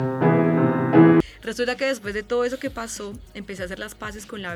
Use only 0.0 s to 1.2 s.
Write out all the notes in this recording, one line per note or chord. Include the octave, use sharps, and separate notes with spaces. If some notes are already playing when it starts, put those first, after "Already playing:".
Already playing: C3
E3 B3 E4 G#4
C3
E3 B3 E4 G#4